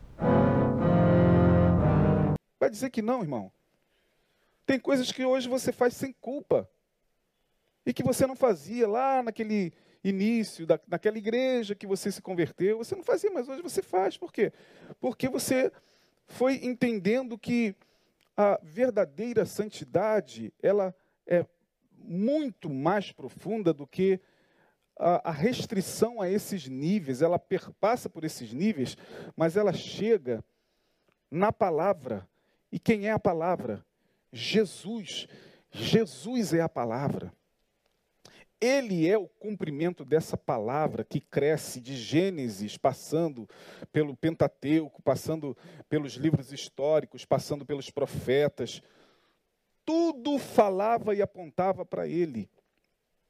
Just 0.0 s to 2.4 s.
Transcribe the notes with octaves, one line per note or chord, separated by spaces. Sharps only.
G1 C3 F3 A3 B3 C#4
F2 A2 C3 D#3 F3
C2 G2 B2 D3 D#3 G3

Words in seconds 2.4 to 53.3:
Vai dizer que não, irmão. Tem coisas que hoje você faz sem culpa. E que você não fazia lá naquele início, da, naquela igreja que você se converteu. Você não fazia, mas hoje você faz. Por quê? Porque você foi entendendo que a verdadeira santidade, ela é muito mais profunda do que a, a restrição a esses níveis. Ela perpassa por esses níveis, mas ela chega na palavra. E quem é a palavra? Jesus. Jesus é a palavra. Ele é o cumprimento dessa palavra que cresce de Gênesis, passando pelo Pentateuco, passando pelos livros históricos, passando pelos profetas, tudo falava e apontava para ele.